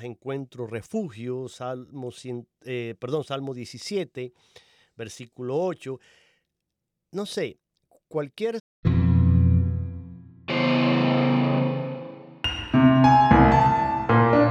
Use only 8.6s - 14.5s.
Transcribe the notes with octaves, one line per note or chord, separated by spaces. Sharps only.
F2 B2 E3
C#3 E3 B3 C5
F7
C3
G#5
C2
A5
A#2
D4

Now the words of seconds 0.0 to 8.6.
encuentro refugio, Salmo, eh, perdón, Salmo 17, versículo 8, no sé, cualquier